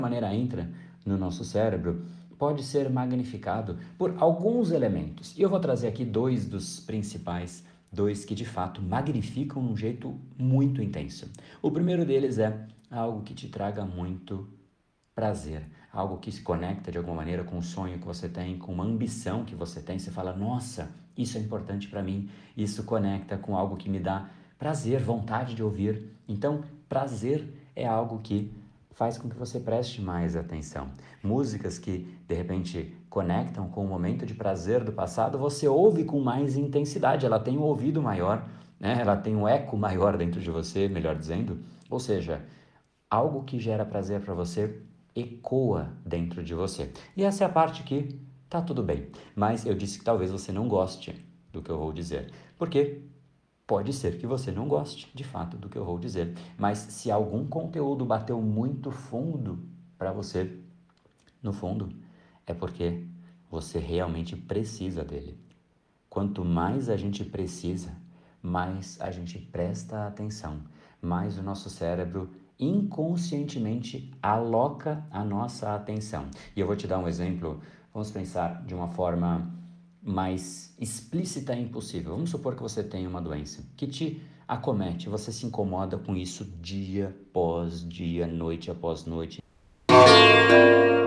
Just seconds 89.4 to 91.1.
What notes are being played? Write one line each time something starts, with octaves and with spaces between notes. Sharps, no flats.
G#2 B2 E3 D4 F#4 C5 E5
A#3 C#4 F4 A4 A#4 F5
C4 F4 D5 E5 G5 B5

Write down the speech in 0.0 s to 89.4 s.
maneira, entra no nosso cérebro pode ser magnificado por alguns elementos. E eu vou trazer aqui dois dos principais, dois que de fato magnificam um jeito muito intenso. O primeiro deles é algo que te traga muito prazer, algo que se conecta de alguma maneira com o sonho que você tem, com uma ambição que você tem. Você fala, nossa, isso é importante para mim, isso conecta com algo que me dá prazer, vontade de ouvir. Então, prazer é algo que faz com que você preste mais atenção. Músicas que de repente conectam com o momento de prazer do passado, você ouve com mais intensidade, ela tem um ouvido maior, né? ela tem um eco maior dentro de você, melhor dizendo. Ou seja, algo que gera prazer para você ecoa dentro de você. E essa é a parte que tá tudo bem, mas eu disse que talvez você não goste do que eu vou dizer. Porque pode ser que você não goste, de fato, do que eu vou dizer, mas se algum conteúdo bateu muito fundo para você, no fundo, é porque você realmente precisa dele. Quanto mais a gente precisa, mais a gente presta atenção, mais o nosso cérebro inconscientemente aloca a nossa atenção. E eu vou te dar um exemplo, vamos pensar de uma forma mais explícita e impossível. Vamos supor que você tem uma doença que te acomete, você se incomoda com isso dia após dia, noite após noite,